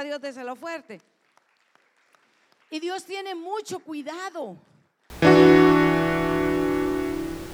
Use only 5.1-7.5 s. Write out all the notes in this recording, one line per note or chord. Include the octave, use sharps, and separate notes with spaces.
E3 D4 F#4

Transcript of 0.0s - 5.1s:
Dios, lo fuerte. Y Dios tiene mucho cuidado.